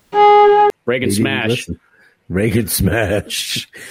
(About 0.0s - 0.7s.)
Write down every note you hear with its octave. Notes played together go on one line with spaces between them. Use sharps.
G#4